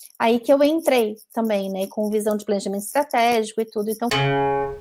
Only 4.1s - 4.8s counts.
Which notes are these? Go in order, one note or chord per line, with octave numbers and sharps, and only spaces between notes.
C#3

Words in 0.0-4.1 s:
Aí que eu entrei também, né, com visão de planejamento estratégico e tudo. Então